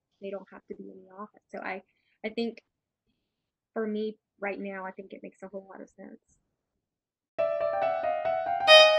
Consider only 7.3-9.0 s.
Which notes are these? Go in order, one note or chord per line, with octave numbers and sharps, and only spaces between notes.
D5 E5
D5 E5
G5
E5 F#5
D#5 F5
E5 F#5
F5 G5
G5
D#5 F#5 G#5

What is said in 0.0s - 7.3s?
They don't have to be in the office. So I, I think for me right now, I think it makes a whole lot of sense.